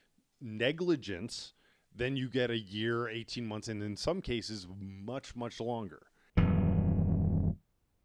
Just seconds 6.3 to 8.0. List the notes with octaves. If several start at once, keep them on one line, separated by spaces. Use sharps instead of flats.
D#1 F#2 E3